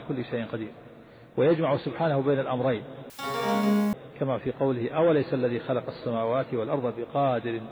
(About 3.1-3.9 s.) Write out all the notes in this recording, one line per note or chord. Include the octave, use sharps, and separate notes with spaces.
C#3 C#4
A#3
G#3
C#4
G#3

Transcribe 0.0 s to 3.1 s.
كل شيء قدير. ويجمع سبحانه بين الأمرين